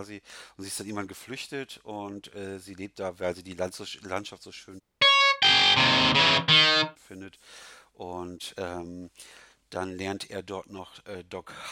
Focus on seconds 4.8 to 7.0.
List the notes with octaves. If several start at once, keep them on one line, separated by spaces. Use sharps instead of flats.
C#5
G#4 G5
D#2 C3
C#3 E3
D#3